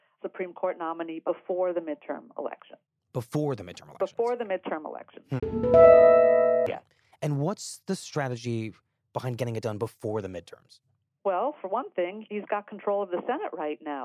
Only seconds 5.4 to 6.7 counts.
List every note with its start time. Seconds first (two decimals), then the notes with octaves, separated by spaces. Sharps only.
5.43 A4
5.53 A#3
5.63 B4
5.74 E5
5.84 D#5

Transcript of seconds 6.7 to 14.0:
yes. And what's the strategy behind getting it done before the midterms? Well, for one thing, he's got control of the Senate right now.